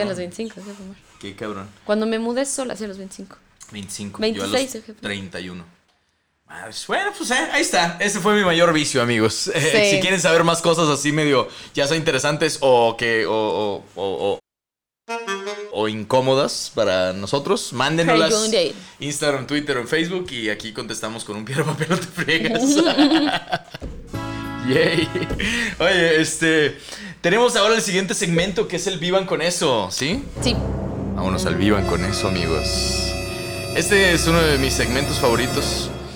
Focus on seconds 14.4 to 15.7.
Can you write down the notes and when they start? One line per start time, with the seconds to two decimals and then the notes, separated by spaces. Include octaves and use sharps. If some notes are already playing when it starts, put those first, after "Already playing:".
15.09 A#3
15.27 G3
15.46 G#3